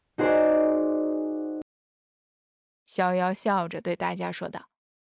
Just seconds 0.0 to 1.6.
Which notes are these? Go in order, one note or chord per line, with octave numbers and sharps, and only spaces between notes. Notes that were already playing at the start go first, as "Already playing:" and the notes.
D#4 F#4 G#4 C5 D5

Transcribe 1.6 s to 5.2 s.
逍遥笑着对大家说道。